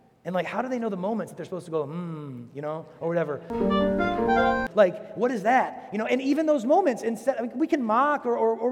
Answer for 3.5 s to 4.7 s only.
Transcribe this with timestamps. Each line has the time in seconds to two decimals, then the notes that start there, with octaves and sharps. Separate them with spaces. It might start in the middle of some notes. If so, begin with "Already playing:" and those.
Already playing: A#3
3.60 G3
3.70 D5
3.80 D4
3.98 F4 F5
4.18 A#3
4.28 G5
4.36 C5 F5
4.44 G5